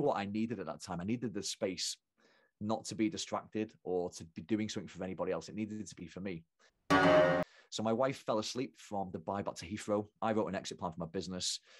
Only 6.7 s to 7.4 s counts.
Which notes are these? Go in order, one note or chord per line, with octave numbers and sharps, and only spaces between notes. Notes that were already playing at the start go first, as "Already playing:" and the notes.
F#2
F2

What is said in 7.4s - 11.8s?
So my wife fell asleep from Dubai back to Heathrow. I wrote an exit plan for my business,